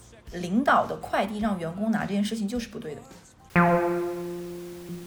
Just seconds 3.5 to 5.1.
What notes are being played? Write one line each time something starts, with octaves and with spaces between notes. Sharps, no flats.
F3